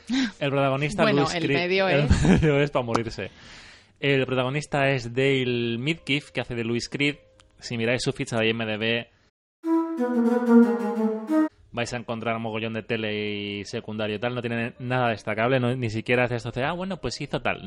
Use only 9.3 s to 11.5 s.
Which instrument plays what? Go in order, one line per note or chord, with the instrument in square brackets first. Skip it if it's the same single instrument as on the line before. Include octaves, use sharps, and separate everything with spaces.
[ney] E4
B3
A#3
A#3
B3
A#3
G#3
G#3
A3
D#4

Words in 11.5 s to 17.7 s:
vais a encontrar mogollón de tele y secundario y tal. No tiene nada destacable, no- ni siquiera hace esto de, ah, bueno, pues hizo tal,